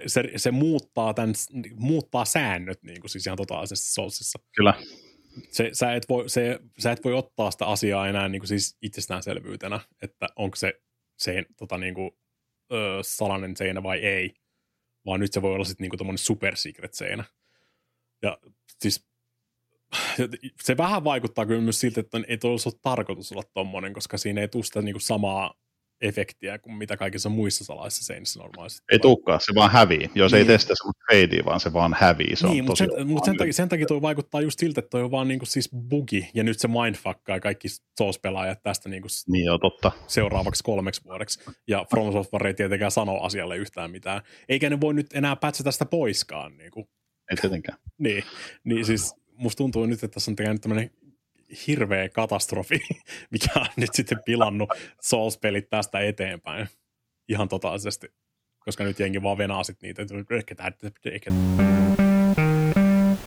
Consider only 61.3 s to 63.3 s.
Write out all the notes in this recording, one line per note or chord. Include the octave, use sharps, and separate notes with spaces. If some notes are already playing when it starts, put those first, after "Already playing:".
Already playing: F#2
G3
G3
D#3
G3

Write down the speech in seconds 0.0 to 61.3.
se, se, muuttaa, tämän, muuttaa säännöt niin kuin siis ihan totaalisesti Soulsissa. Kyllä. Se, sä, et voi, se, sä et voi ottaa sitä asiaa enää niin kuin siis itsestäänselvyytenä, että onko se, se tota, niin kuin, ö, salainen seinä vai ei, vaan nyt se voi olla sitten niin kuin super secret seinä. Ja siis se vähän vaikuttaa kyllä myös siltä, että ei olisi ollut tarkoitus olla tommonen, koska siinä ei tule sitä niinku samaa efektiä kuin mitä kaikissa muissa salaisissa seinissä normaalisti. Ei tulekaan, se vaan hävii. Jos ei Niin. testaa semmoista fadea, vaan se vaan hävii. Se niin, mutta sen, mut sen, takia, sen takia toi vaikuttaa just siltä, että toi on vaan niinku siis bugi, ja nyt se mindfuckaa kaikki Souls-pelaajat tästä niinku Niin joo, totta. seuraavaksi kolmeksi vuodeksi. Ja From Software ei tietenkään sano asialle yhtään mitään. Eikä ne voi nyt enää pätsätä sitä poiskaan. Niinku. Ei tietenkään. Niin, niin siis musta tuntuu nyt, että tässä on käynyt tämmöinen hirveä katastrofi, mikä on nyt sitten pilannut Souls-pelit tästä eteenpäin ihan totaalisesti. Koska nyt jengi vaan venaa sit niitä, että ehkä, ehkä